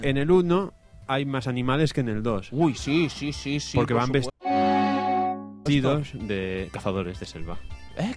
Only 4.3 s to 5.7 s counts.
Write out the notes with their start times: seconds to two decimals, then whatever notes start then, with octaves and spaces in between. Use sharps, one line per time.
4.44 G#2 C#4 F#4 F#5